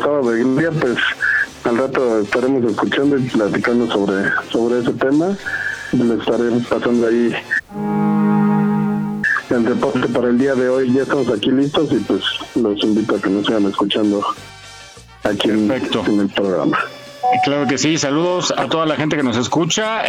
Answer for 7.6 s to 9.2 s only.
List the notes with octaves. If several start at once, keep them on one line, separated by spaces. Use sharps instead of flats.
D#3 G#3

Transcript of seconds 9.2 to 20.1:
el reporte para el día de hoy. Ya estamos aquí listos y pues los invito a que nos sigan escuchando aquí en, en el programa. Claro que sí, saludos a toda la gente que nos escucha.